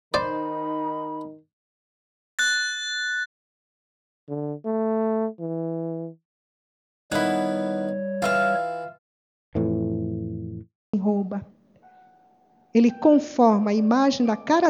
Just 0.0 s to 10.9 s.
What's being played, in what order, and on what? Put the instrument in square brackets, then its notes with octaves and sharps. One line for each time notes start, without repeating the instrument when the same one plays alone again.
[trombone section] D#3 D#4 [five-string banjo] C5 [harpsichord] D5 [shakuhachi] B5
[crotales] F#6 A6
[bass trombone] D3
A3
E3
[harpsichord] D#3 B3 [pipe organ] G3 C#5 [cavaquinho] E4 F#5
[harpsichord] E3 [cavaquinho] F4 E5 F5
[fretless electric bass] F2 A2 E3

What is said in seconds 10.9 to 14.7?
e rouba. Ele conforma a imagem da cara